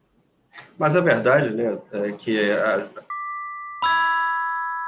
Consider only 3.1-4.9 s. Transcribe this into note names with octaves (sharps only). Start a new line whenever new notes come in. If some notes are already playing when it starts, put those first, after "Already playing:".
Already playing: D6 B6
B5 E6 G#6